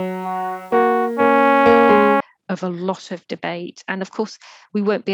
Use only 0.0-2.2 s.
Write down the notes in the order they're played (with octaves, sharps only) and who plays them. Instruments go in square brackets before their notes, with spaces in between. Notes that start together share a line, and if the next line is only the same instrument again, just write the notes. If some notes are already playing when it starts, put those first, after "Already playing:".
Already playing: [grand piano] F#3
[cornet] F#4
[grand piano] A#3 [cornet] F#4
[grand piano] A#3 [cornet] C#4
[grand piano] A#3
G#3